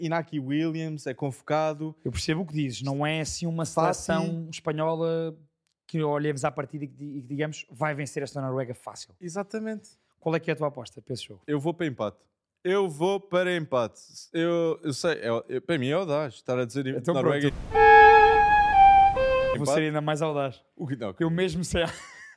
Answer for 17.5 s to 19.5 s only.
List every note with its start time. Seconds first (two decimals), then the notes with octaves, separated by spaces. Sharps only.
17.73 A4 G#5
18.35 G#5
18.76 G5
19.17 C5